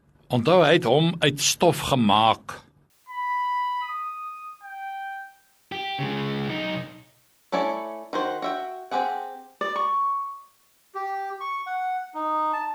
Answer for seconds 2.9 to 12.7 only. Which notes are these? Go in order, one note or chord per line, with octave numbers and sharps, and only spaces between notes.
B5
D#6
G5
G4
C#3 G#3
B1 D#4
A3 C#4 E4 C#5 D5
D#3 F#4 C5
F#4 E5 G5
C4 D#4 G4 G#4 F#5
D5
C#6
G4
C#6
F#5
D#4
A5